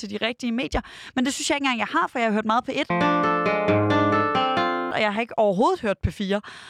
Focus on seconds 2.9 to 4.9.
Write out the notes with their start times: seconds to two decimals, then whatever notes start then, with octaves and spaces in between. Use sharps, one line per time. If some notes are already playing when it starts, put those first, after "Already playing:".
Already playing: F3 A3
3.01 D4
3.23 A4
3.46 G#3
3.68 G#2
3.90 D4
4.12 A4
4.35 C4
4.57 F4